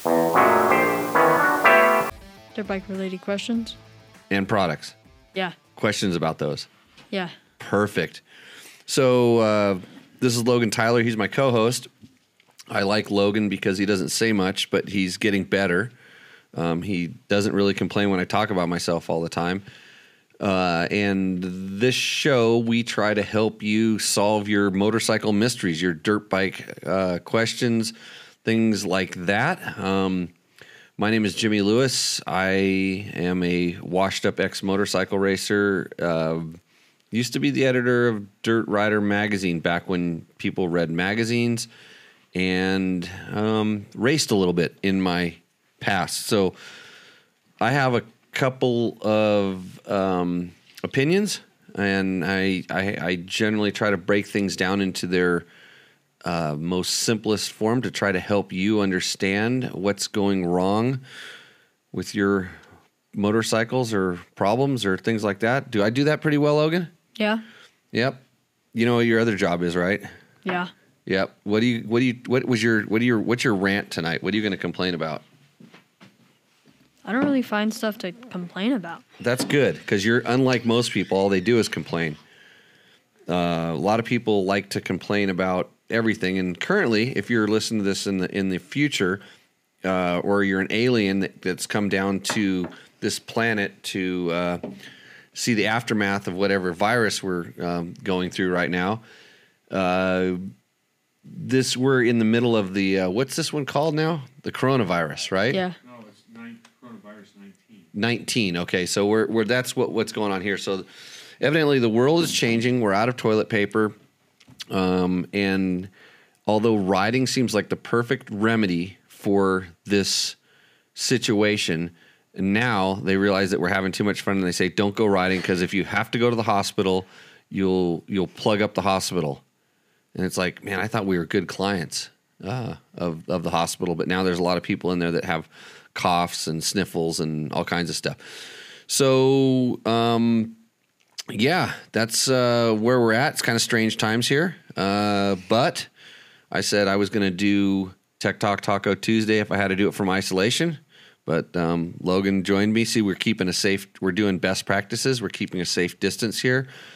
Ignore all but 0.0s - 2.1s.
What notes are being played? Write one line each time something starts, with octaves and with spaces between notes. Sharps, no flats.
E2
F#2 A#2 F#3 G#3 A3
A#1 G4 C5
D#3 E3 B3 C#4
D4 F#4
A3 B3 F4 G4 C#5 E5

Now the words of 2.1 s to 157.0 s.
their bike related questions. and products. Yeah. Questions about those. Yeah. Perfect. So uh, this is Logan Tyler. He's my co-host. I like Logan because he doesn't say much, but he's getting better. Um, he doesn't really complain when I talk about myself all the time. Uh, and this show, we try to help you solve your motorcycle mysteries, your dirt bike uh, questions, things like that. Um, my name is Jimmy Lewis. I am a washed up ex motorcycle racer. Uh, used to be the editor of Dirt Rider magazine back when people read magazines and um, raced a little bit in my past. So I have a couple of um, opinions, and I, I, I generally try to break things down into their uh, most simplest form to try to help you understand what's going wrong with your motorcycles or problems or things like that. Do I do that pretty well, Logan? Yeah. Yep. You know what your other job is, right? Yeah. Yep. What do you what do you what was your what do your what's your rant tonight? What are you going to complain about? I don't really find stuff to complain about. That's good because you're unlike most people. All they do is complain. Uh, a lot of people like to complain about everything, and currently, if you're listening to this in the in the future, uh, or you're an alien that, that's come down to this planet to uh, see the aftermath of whatever virus we're um, going through right now. Uh, this we're in the middle of the uh, what's this one called now? The coronavirus, right? Yeah. No, it's nine, coronavirus 19. 19 okay so we're, we're that's what what's going on here. So evidently the world is changing. We're out of toilet paper. Um, and although riding seems like the perfect remedy for this situation now they realize that we're having too much fun and they say don't go riding because if you have to go to the hospital you'll you'll plug up the hospital. And it's like man i thought we were good clients uh, of, of the hospital but now there's a lot of people in there that have coughs and sniffles and all kinds of stuff. So um, yeah that's uh, where we're at. It's kind of strange times here. Uh, but i said i was going to do tech talk taco tuesday if i had to do it from isolation. But um, logan joined me. See we're keeping a safe we're doing best practices. We're keeping a safe distance here.